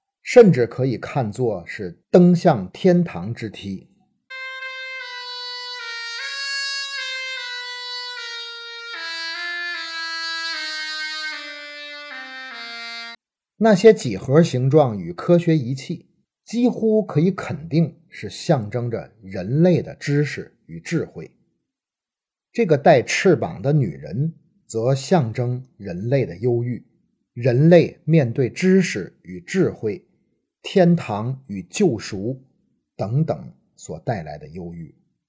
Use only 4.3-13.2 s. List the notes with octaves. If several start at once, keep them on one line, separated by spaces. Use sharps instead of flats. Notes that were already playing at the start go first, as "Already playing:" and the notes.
Already playing: C5
C5
B4
A#4
C#5
C5
B4
A#4
E4
F4
E4
D#4
D4
C4
A#3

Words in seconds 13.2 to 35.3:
那些几何形状与科学仪器，几乎可以肯定是象征着人类的知识与智慧。这个带翅膀的女人，则象征人类的忧郁，人类面对知识与智慧、天堂与救赎等等所带来的忧郁。